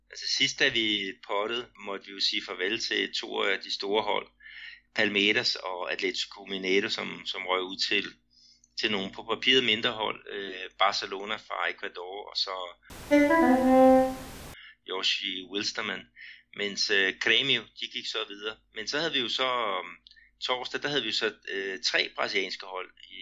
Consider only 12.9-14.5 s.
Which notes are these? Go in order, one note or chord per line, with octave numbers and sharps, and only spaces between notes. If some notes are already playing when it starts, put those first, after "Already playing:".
D4
E4
B3
C4
C4